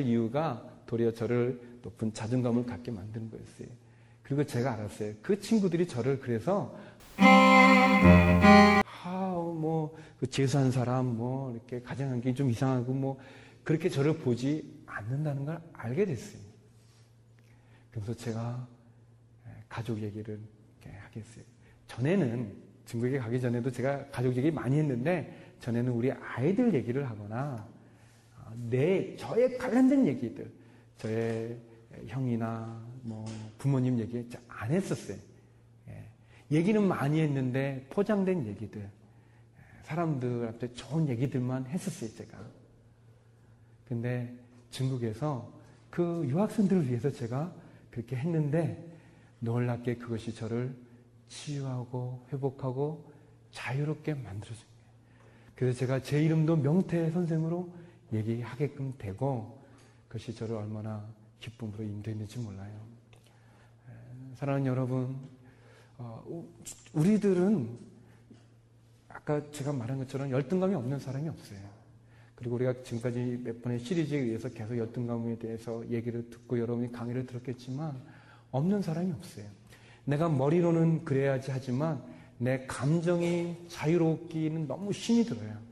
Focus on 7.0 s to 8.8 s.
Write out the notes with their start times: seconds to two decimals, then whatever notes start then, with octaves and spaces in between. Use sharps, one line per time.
7.18 G3 C4
8.02 F2
8.41 G#3 G4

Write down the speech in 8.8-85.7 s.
아, 뭐, 그 재수한 사람, 뭐, 이렇게 가정 환경이 좀 이상하고, 뭐, 그렇게 저를 보지 않는다는 걸 알게 됐어요. 그래서 제가 예, 가족 얘기를 하겠어요. 전에는 중국에 가기 전에도 제가 가족 얘기 많이 했는데 전에는 우리 아이들 얘기를 하거나 어, 내 저에 관련된 얘기들 저의 형이나 뭐 부모님 얘기 안 했었어요. 예. 얘기는 많이 했는데 포장된 얘기들 예, 사람들한테 좋은 얘기들만 했었어요 제가. 근데 중국에서 그 유학생들을 위해서 제가 그렇게 했는데 놀랍게 그것이 저를 치유하고 회복하고 자유롭게 거예요. 그래서 제가 제 이름도 명태 선생으로 얘기하게끔 되고 그것이 저를 얼마나 기쁨으로 인도했는지 몰라요. 사랑하는 여러분, 어, 우리들은 아까 제가 말한 것처럼 열등감이 없는 사람이 없어요. 그리고 우리가 지금까지 몇 번의 시리즈에 의해서 계속 열등 감에 대해서 얘기를 듣고 여러분이 강의를 들었겠지만 없는 사람이 없어요. 내가 머리로는 그래야지 하지만 내 감정이 자유롭기는 너무 신이 들어요.